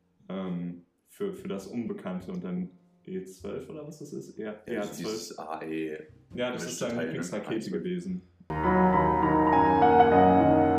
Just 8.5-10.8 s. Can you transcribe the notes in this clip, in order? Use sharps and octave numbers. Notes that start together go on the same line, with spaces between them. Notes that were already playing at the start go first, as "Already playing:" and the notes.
Already playing: D#2 A#5
F#3 B5
D#2 B5
D#3 A#5
A#5
F#2 G#5
A#3 F#5
G#5
F#5
F#2 D#5
D#3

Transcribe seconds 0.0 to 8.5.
Ähm, für, für das Unbekannte und dann E12 oder was das ist? E, Ja, ER12. dieses AE. Ja, das ist seine ne? Lieblingsrakete gewesen.